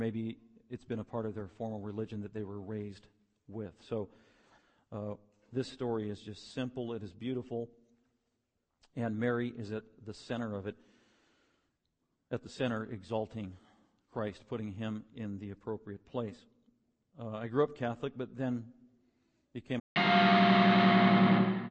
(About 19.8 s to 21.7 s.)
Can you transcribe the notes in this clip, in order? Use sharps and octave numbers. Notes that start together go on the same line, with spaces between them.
A#2 F#3 G3 F5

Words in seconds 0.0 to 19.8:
maybe it's been a part of their formal religion that they were raised with. So uh, this story is just simple. It is beautiful, and Mary is at the center of it. At the center, exalting Christ, putting him in the appropriate place. Uh, I grew up Catholic, but then became